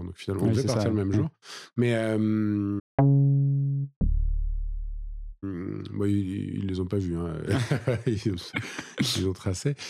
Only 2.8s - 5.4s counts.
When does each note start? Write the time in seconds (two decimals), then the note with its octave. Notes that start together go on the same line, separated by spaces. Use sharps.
2.99 C#3
4.01 D1